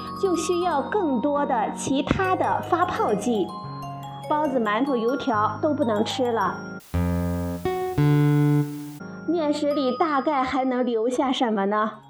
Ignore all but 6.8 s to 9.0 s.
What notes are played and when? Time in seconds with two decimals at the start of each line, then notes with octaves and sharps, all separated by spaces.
6.94 F2
7.65 F#4
7.98 D3